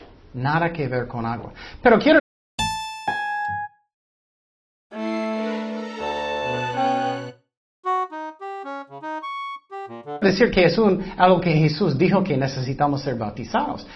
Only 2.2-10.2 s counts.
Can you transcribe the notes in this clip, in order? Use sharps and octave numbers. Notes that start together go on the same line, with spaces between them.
A5
G#5
A3 E4 C7
D4 A#4 B4
A4 A#5
D2 A5
B2 B3 F#6
C#4 G5
F#4
D#4
G4
C#4
C#3
D#4
C#6
G4
A#2
D3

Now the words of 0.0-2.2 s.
Nada que ver con agua. Pero quiero